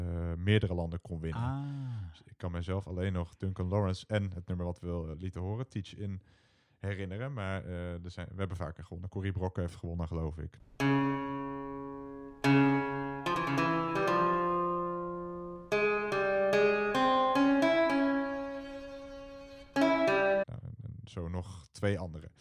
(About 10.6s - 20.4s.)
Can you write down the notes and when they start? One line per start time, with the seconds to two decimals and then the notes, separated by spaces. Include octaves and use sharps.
10.80 C#3
12.44 C#3
13.26 F3
13.36 E3
13.47 C#3
13.58 E3
13.95 G3
14.07 F3
15.72 G#3
16.12 G3
16.53 G#3
16.95 C4
17.35 C#4
17.62 E4
17.89 C#4
19.76 C#4
19.81 E4
20.07 G3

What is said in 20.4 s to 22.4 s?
Nou, en, en zo nog twee andere.